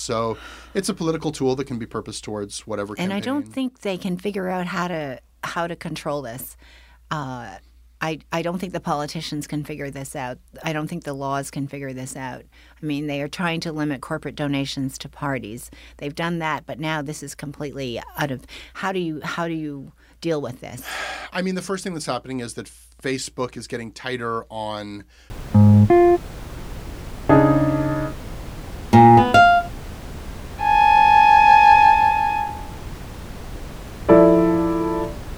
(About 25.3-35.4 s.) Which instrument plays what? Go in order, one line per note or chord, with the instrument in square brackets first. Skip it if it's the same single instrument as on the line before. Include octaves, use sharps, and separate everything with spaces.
[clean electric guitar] G#2
F4
[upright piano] C#3 D4 D#4 G#4
[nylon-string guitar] A#2
B3
F5
[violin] G#5 A5
[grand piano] F3 E4 A4 D5